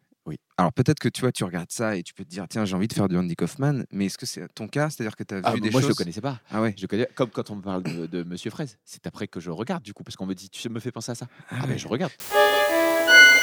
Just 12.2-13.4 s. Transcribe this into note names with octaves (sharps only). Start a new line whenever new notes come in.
G#4 D5
E4
F#6 C7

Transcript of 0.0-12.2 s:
Oui. Alors peut-être que tu vois, tu regardes ça et tu peux te dire, tiens, j'ai envie de faire du Andy Kaufman, mais est-ce que c'est ton cas? C'est-à-dire que tu as Ah, vu des moi, choses je le connaissais pas. Ah ouais. Je connais, comme quand on me parle de, de Monsieur Fraise, c'est après que je regarde du coup, parce qu'on me dit, tu me fais penser à ça. Ah, ouais. ben je regarde.